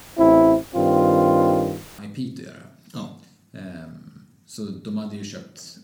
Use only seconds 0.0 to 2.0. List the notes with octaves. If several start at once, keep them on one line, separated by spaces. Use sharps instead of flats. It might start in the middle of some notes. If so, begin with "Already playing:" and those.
A1 C4 E4
G2 D#3 C4 F4